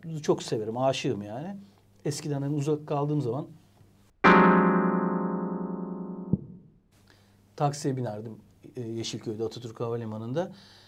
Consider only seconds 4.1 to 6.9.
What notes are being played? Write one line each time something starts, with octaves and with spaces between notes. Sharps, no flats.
F3 F#3 G#3 C4 D4 G4